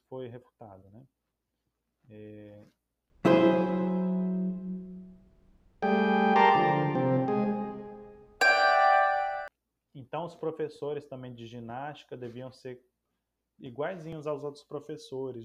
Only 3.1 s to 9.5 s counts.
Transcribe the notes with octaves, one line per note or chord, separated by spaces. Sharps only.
F#3 E4 G#4 C5
G3 A3 G#4 G5
G4 A#4 A5 A#5 C6 D6
D3 F3
C3 C4
G#3 G#4
D5 E5 F#5 G5